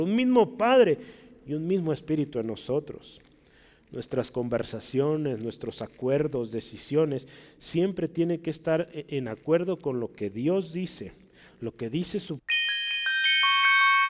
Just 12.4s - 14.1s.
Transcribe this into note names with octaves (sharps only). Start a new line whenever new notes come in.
A#6 D#7 G7
G#6
D#7 G7
G6
C#7 G7
C#6
G6 C#7 G7
C#6